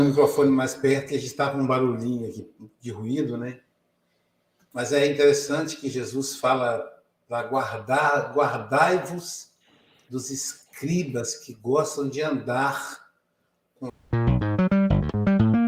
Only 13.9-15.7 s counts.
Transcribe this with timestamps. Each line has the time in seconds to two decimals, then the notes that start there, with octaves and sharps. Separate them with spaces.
14.13 A#2
14.27 B1
14.41 G#2
14.58 F#3
14.71 G3
14.90 G1
15.02 D2
15.14 G#2
15.27 G3
15.39 A2
15.54 A#3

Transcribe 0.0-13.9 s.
microfone mais perto, que a gente estava com um barulhinho aqui de ruído, né? Mas é interessante que Jesus fala para guardar, guardai-vos dos escribas que gostam de andar com